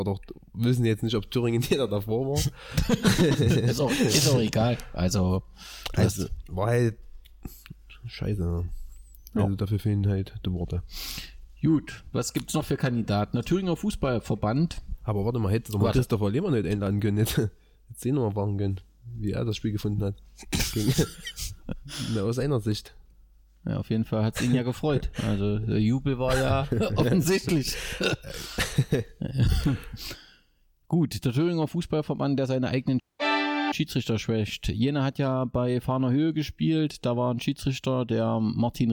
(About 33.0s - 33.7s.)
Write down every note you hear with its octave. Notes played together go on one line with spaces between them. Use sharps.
D4 G4 D5 E5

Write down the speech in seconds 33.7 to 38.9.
Schiedsrichter schwächt. Jena hat ja bei Fahner Höhe gespielt. Da war ein Schiedsrichter, der Martin